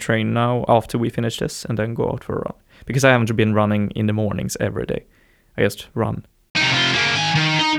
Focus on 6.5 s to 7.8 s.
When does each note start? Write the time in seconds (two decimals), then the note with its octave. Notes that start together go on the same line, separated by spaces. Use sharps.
6.57 C3 D#4
6.72 C3 F4
6.94 C#3 A#3
7.16 D#3 G#5
7.36 D#3
7.59 D#4